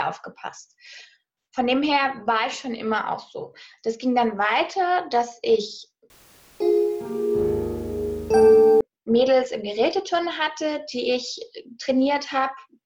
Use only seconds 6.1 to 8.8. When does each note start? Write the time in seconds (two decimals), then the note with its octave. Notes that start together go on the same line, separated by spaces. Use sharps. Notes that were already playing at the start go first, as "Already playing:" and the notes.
6.60 F4 G#4
7.00 A#3 G4
7.34 G#1 D#2
8.30 A3 A#3 D4 A4 G5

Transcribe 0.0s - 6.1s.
aufgepasst von dem her war ich schon immer auch so. Das ging dann weiter, dass ich